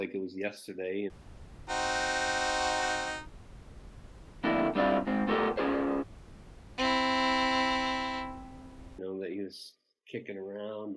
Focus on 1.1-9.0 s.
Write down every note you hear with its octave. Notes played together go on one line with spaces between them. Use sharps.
C4 D#4 F#4
F2 D3 A3 A#3 E4
G3 B3 C4 D4 E4 F4
G#2 C4
A3 B3 F4 G4 A4 A#4
C#4 F4 G#4 C5
C4 E4